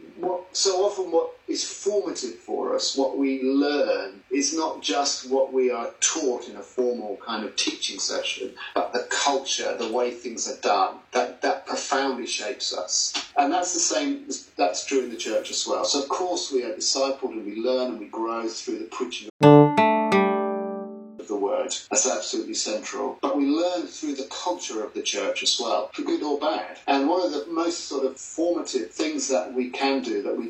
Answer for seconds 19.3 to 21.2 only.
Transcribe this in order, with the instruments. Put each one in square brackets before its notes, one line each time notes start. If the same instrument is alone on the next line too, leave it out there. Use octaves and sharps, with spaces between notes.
[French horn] D3 [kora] D4
[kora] A3
G3